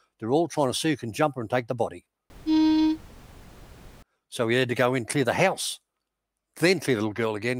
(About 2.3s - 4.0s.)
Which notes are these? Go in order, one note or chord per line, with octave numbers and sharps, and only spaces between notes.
D#4